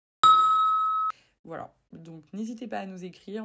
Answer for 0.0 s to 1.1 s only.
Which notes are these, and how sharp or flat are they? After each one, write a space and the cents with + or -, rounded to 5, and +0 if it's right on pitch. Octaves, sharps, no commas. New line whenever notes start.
E6 -45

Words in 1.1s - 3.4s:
Voilà, donc n'hésitez pas à nous écrire,